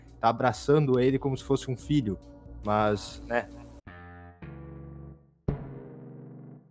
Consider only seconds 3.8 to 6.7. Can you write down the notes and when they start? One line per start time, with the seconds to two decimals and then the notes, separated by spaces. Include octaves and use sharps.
3.87 F2
4.42 C#2 E3
5.48 C3 D#3 G3 B3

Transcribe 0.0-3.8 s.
tá abraçando ele como se fosse um filho. Mas, né?